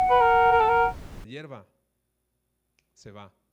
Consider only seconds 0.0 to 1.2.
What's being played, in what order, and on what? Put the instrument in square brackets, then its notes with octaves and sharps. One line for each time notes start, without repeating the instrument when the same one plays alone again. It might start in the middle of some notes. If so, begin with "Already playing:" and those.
Already playing: [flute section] F#5
[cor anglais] B4
A#4
A#4
A4
A#4